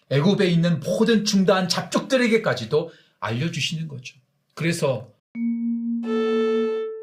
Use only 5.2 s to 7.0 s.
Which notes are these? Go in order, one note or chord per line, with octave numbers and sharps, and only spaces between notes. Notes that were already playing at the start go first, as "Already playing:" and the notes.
A#3
A4